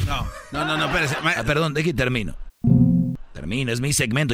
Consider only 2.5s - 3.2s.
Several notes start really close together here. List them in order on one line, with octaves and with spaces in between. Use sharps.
A#3 C3 F3 B3